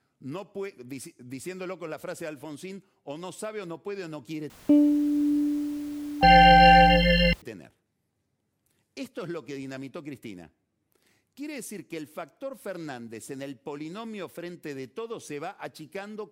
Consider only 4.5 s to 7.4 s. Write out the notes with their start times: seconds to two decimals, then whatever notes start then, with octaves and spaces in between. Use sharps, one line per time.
4.69 D4
6.23 G#1 F3 C5 G5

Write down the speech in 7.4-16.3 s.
tener. Esto es lo que dinamitó Cristina. Quiere decir que el factor Fernández en el polinomio frente de todo se va achicando